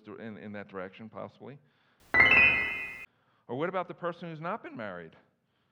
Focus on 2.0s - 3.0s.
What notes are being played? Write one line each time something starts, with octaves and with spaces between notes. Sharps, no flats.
B6
C7
F#7
E7
D#7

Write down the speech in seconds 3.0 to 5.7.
Or what about the person who's not been married,